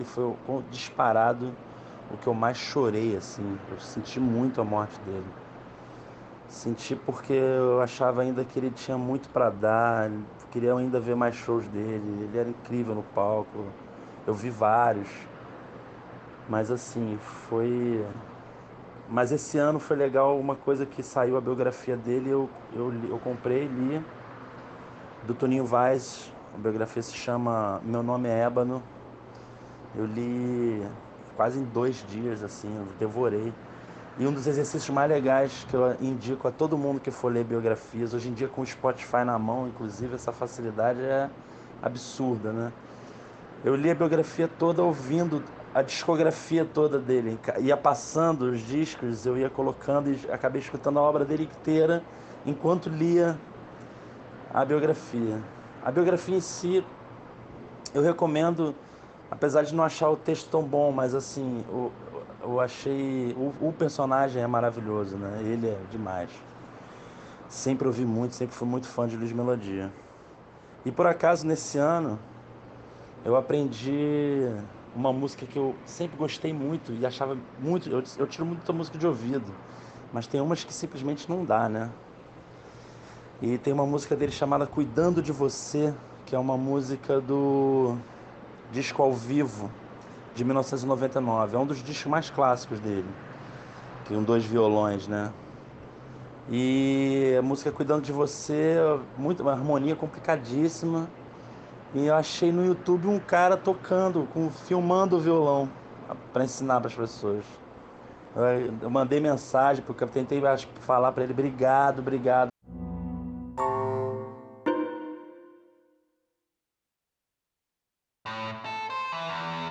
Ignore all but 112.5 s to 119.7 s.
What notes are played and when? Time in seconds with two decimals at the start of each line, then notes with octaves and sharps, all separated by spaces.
112.65 B1 F2 B3
113.58 A2 C3 A#3 A5 A#5 C#6
114.66 D#4 F4 B4 C5 C6
118.26 A2
118.65 A4
118.90 C5
119.12 E3
119.29 E2